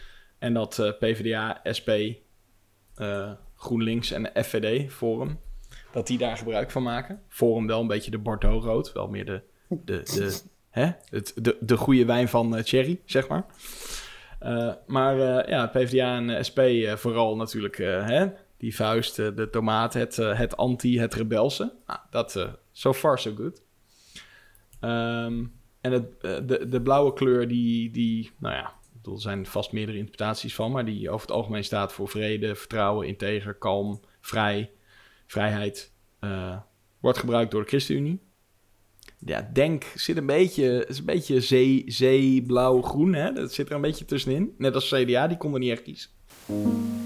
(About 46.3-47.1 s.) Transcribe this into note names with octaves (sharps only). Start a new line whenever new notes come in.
G#2
A#3